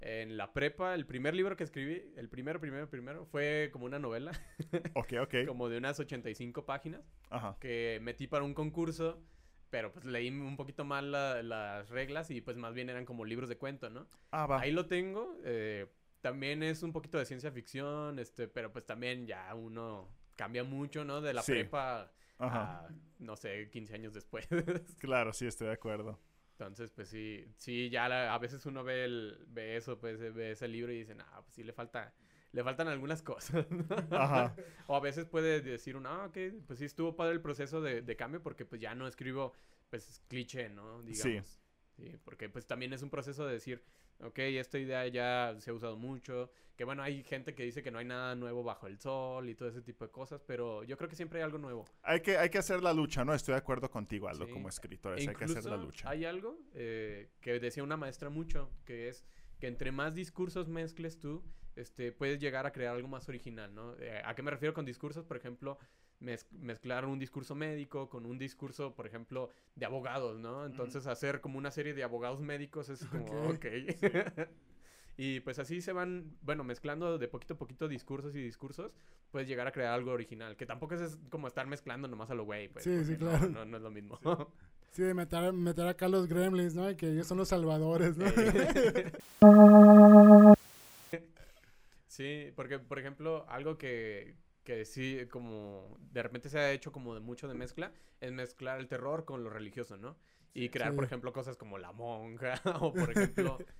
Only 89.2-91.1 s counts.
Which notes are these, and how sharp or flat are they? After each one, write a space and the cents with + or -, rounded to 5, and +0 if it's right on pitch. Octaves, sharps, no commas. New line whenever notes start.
G#3 +10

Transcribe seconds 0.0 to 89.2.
En la prepa, el primer libro que escribí, el primero, primero, primero, fue como una novela. Ok, ok. como de unas 85 páginas. Ajá. Que metí para un concurso pero pues leí un poquito mal las reglas y pues más bien eran como libros de cuento, ¿no? Ah, va. Ahí lo tengo. Eh, también es un poquito de ciencia ficción, este, pero pues también ya uno cambia mucho, ¿no? De la prepa a, no sé, 15 años después. claro, sí, estoy de acuerdo. Entonces, pues sí, sí, ya a veces uno ve, el, ve eso, pues ve ese libro y dice, ah, pues sí le falta le faltan algunas cosas. Ajá. o a veces puede decir uno, ah, ok, pues sí estuvo padre el proceso de, cambio porque pues ya no escribo, pues cliché, ¿no? Digamos. Sí. Porque pues también es un proceso de decir, ok, esta idea ya se ha usado mucho, que bueno, hay gente que dice que no hay nada nuevo bajo el sol y todo ese tipo de cosas, pero yo creo que siempre hay algo nuevo. Hay que, hay que hacer la lucha, ¿no? Estoy de acuerdo contigo, Aldo, como escritor, hay que hacer la lucha. Hay algo eh, que decía una maestra mucho, que es que entre más discursos mezcles tú, este, puedes llegar a crear algo más original, ¿no? Eh, ¿A qué me refiero con discursos? Por ejemplo, mezclar un discurso médico con un discurso, por ejemplo, de abogados, ¿no? Entonces, hacer como una serie de abogados médicos es como, ok. y pues así se van, bueno, mezclando de poquito a poquito discursos y discursos, puedes llegar a crear algo original, que tampoco es como estar mezclando nomás a lo güey, pues. Sí, sí, claro. No, no, es lo mismo. Sí, meter, meter acá los gremlins, ¿no? Y que ellos son los salvadores, ¿no?